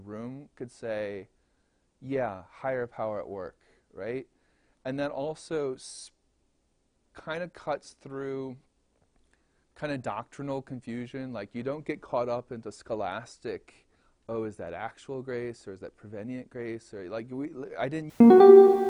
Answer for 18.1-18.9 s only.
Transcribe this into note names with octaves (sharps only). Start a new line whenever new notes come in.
A#3
F#4
G4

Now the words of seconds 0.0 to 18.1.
room could say, yeah, higher power at work, right? And that also kind of cuts through kind of doctrinal confusion. Like you don't get caught up into scholastic. Oh, is that actual grace or is that prevenient grace? Or like we, I didn't